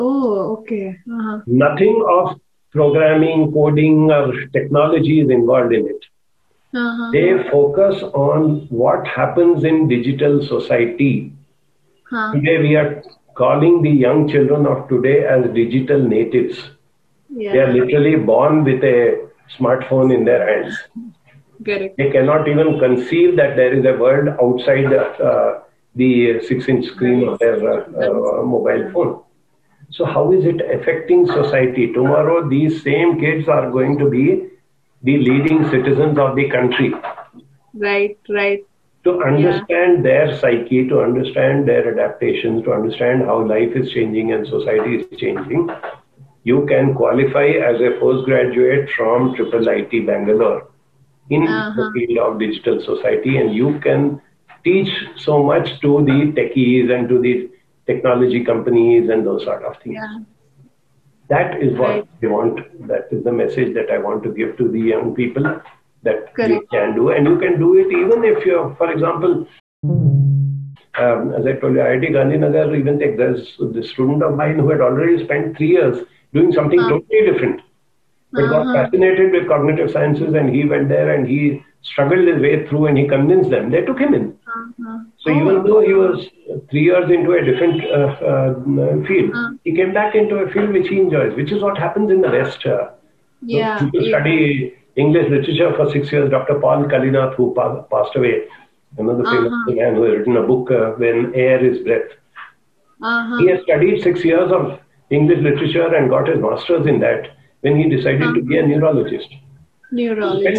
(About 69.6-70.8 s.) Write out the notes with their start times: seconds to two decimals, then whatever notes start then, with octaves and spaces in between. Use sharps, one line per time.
69.83 D3
69.89 F3
69.94 B2
69.99 D#3
70.05 C#3